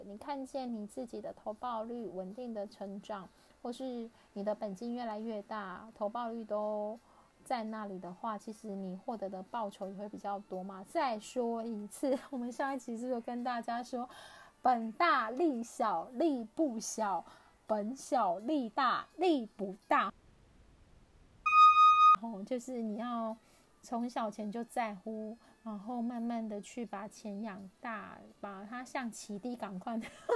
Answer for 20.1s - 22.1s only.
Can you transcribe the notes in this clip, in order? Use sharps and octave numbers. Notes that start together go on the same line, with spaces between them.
D#6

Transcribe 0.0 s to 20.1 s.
你看见你自己的投报率稳定的成长，或是你的本金越来越大，投报率都在那里的话，其实你获得的报酬也会比较多嘛。再说一次， 我们上一期是不是跟大家说，本大利小，利不小；本小利大，利不大。